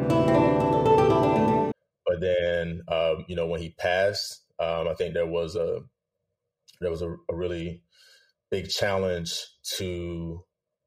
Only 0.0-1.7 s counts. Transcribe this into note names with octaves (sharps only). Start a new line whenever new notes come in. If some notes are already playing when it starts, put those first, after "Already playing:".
Already playing: D2 C3 E3 G3
E4
C4
D4
E4
A4
A4
G4
E4
D4
A3
G3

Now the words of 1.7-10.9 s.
But then, um, you know, when he passed, um, I think there was a there was a, a really big challenge to